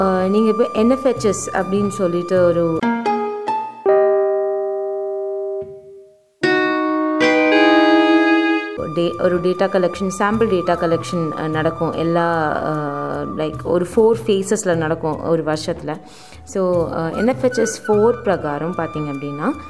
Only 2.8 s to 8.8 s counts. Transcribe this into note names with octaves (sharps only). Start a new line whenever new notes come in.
A#3
G#4
A5
G4 D#5
D#4 F#4
B4 G5 C6
E4 G#4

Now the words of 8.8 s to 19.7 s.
டே ஒரு data collection sample data collection நடக்கும். எல்லா லைக் ஒரு ஃபோர் ஃபேஸஸில் நடக்கும் ஒரு வருஷத்தில். ஸோ என்எஃப்ஹெச்எஸ் ஃபோர் பிரகாரம் பார்த்தீங்க அப்படின்னா